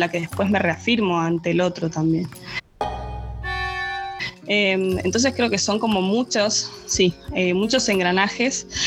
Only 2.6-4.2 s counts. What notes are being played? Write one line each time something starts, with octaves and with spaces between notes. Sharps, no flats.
B1 G#2 D#5 F#5 G#5
F#4 G5 A6